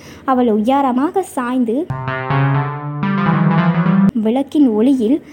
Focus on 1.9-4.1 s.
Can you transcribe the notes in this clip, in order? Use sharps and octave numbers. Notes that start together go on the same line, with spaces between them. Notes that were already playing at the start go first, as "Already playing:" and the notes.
Already playing: C3
C3
C#3
D3
G3
F3
E3
D#3
E3
F3
E3
F#3
G3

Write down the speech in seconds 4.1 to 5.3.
விளக்கின் ஒளியில்